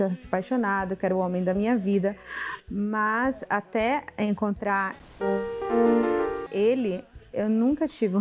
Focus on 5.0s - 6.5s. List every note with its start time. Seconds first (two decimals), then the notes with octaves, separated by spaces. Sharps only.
5.21 G3 G4 A#4
5.62 G4
5.70 A#3 F4 A4
5.86 D4 F4
6.03 F4 A4
6.18 G4 A#4